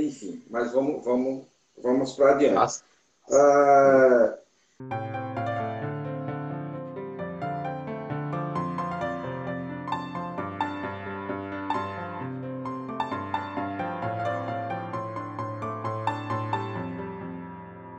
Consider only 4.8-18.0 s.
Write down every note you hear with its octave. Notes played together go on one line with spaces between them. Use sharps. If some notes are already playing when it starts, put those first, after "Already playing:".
Already playing: C3
A2 G5
C4 G5
A2 F5
D5
A3 F5
D3
C4
D3
F3
C4
G3
F2 D5
D3 F5
C4 G5
A3
D3
F3 D6
F2 C6
F3 C6
F5
F2 D5
C3 C5
F2 D5
D4
C6
F2 A5
F3 C6
G2 D6
D4 A5
G2
G3
G2
D4
A5
G2 C6
F3
C3
C4
C3 C6
A3 D6
A5
G2 C6
D4 A5
G2 F5
F3 G5
A2 F5
F5
C4 D5
A2 F5
F3 G5
A2 C6
D4 C6
A2 C6
A3 D6
A2 C6
D4 A5
A2 C6
G3 A5
F2
G3
F2